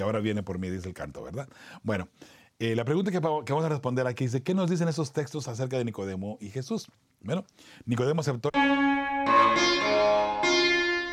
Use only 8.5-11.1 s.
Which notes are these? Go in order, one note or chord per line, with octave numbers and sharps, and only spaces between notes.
C#4
A2
F4
G#2
F4